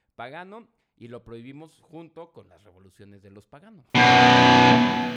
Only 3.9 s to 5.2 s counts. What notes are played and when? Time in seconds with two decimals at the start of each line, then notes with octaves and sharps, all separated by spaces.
3.95 F#2 B2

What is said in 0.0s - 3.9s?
pagano y lo prohibimos junto con las revoluciones de los paganos.